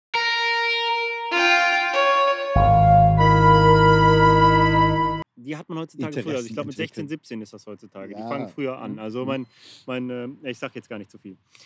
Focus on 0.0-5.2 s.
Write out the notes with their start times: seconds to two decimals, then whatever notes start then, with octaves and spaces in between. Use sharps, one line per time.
0.15 A#4
1.32 F4 G5
1.93 C#5
2.55 G#1 F5
3.19 D#4 E4 A#4 B5